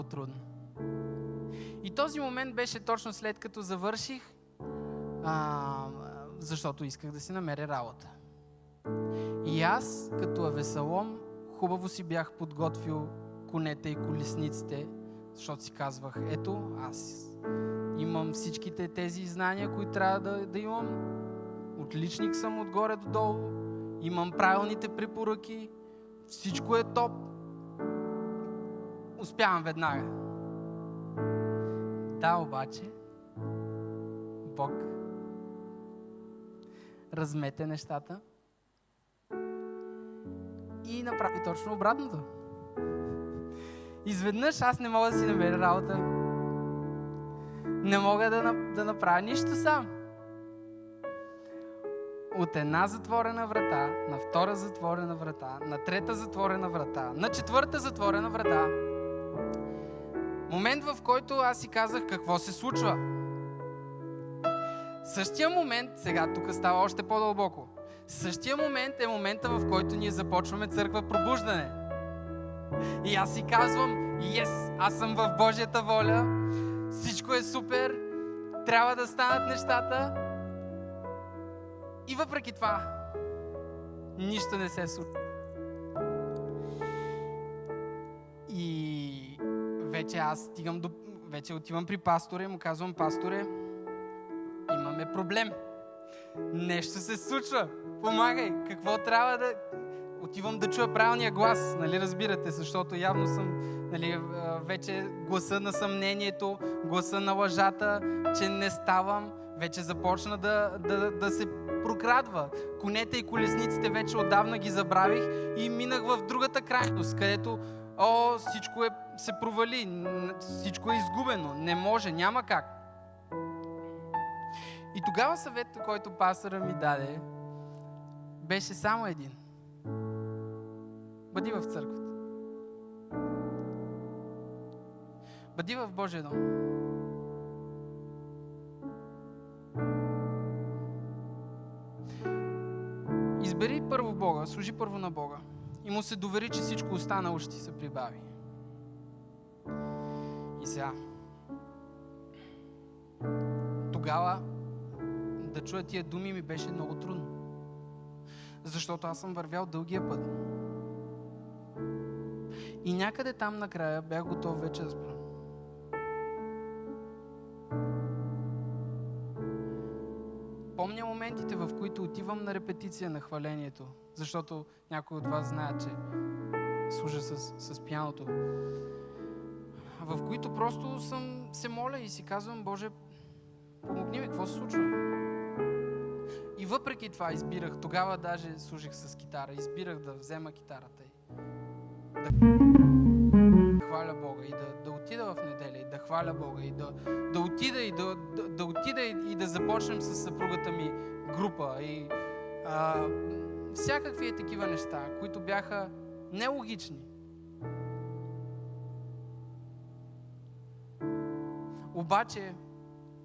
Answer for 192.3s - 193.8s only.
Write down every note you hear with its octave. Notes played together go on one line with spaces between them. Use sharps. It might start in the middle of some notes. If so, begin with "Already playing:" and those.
Already playing: C2 A#2
A#3
C#4
C#4
C#2 C#3 C4
A#3
G#3
F#3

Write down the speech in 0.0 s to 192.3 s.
трудно. И този момент беше точно след като завърших, а, защото исках да си намеря работа. И аз, като Авесалом, хубаво си бях подготвил конете и колесниците, защото си казвах, ето, аз имам всичките тези знания, които трябва да, да имам. Отличник съм отгоре до долу. Имам правилните препоръки. Всичко е топ. Успявам веднага. Да, обаче, Бог размете нещата и направи точно обратното. Изведнъж аз не мога да си намеря работа. Не мога да, да направя нищо сам. От една затворена врата, на втора затворена врата, на трета затворена врата, на четвърта затворена врата. Момент, в който аз си казах какво се случва. Същия момент, сега тук става още по-дълбоко. Същия момент е момента, в който ние започваме църква пробуждане. И аз си казвам, ес, аз съм в Божията воля, всичко е супер, трябва да станат нещата. И въпреки това, нищо не се случва. Вече аз стигам до... Вече отивам при пастора и му казвам, пасторе, имаме проблем. Нещо се случва помагай, какво трябва да... Отивам да чуя правилния глас, нали разбирате, защото явно съм нали, вече гласа на съмнението, гласа на лъжата, че не ставам, вече започна да, да, да се прокрадва. Конете и колесниците вече отдавна ги забравих и минах в другата крайност, където о, всичко е, се провали, всичко е изгубено, не може, няма как. И тогава съветът, който пастора ми даде, беше само един. Бъди в църквата. Бъди в Божия дом. Избери първо Бога, служи първо на Бога и му се довери, че всичко останало ще се прибави. И сега, тогава да чуя тия думи ми беше много трудно. Защото аз съм вървял дългия път. И някъде там накрая бях готов вече да спра. Помня моментите, в които отивам на репетиция на хвалението, защото някой от вас знаят, че служа с, с пианото, в които просто съм се моля и си казвам, Боже, помогни ми, какво се случва? И въпреки това избирах, тогава даже служих с китара, избирах да взема китарата и да